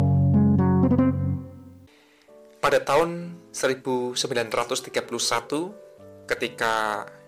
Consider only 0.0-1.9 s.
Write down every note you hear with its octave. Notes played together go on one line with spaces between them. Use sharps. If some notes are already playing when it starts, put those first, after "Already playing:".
Already playing: F#2 C#3
G#3
F#3
C4
B3
C4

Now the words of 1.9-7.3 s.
Pada tahun 1931 ketika